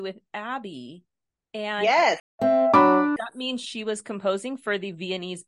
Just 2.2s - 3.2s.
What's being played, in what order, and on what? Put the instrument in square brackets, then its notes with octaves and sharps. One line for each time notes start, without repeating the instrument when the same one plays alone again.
[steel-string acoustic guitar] C4 [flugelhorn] E5
[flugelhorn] F#3 [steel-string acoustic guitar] D4 [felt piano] B5 D6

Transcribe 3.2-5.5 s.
that means she was composing for the Viennese